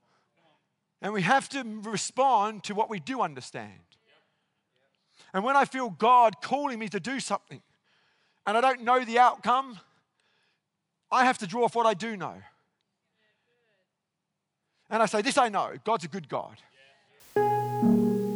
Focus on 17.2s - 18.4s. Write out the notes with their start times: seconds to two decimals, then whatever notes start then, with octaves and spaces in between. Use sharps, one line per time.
17.36 B2 G#4 G#5
17.82 G3 A#3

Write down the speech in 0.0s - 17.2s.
And we have to respond to what we do understand. And when I feel God calling me to do something and I don't know the outcome, I have to draw off what I do know. And I say, This I know God's a good God.